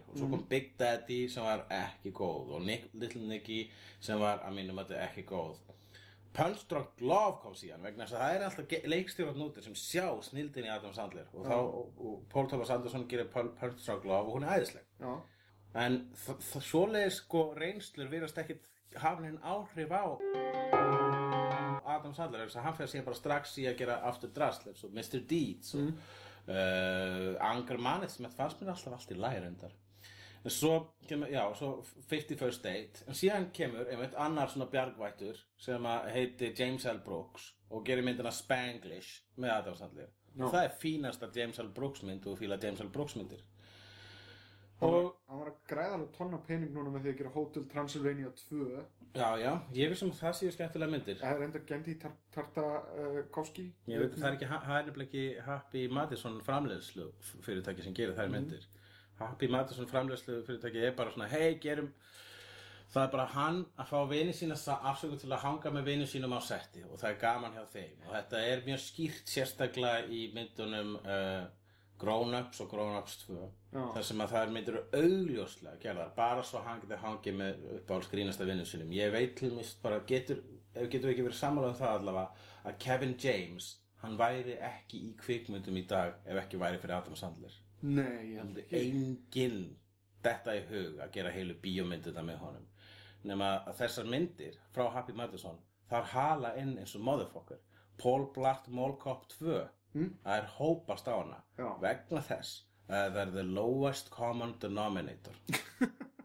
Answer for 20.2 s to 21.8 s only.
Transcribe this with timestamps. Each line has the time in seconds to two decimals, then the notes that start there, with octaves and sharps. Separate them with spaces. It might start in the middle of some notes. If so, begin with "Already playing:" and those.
Already playing: G4
20.34 C4
20.54 C4
20.72 C#3 G#4
20.92 C#3
21.12 C#3
21.32 C4
21.51 C#3